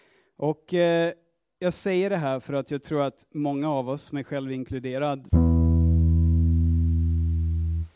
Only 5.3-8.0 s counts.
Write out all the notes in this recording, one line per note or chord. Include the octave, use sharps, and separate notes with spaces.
E2 E3 G#3 B3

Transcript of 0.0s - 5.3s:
Och eh, jag säger det här för att jag tror att många av oss, mig själv inkluderad,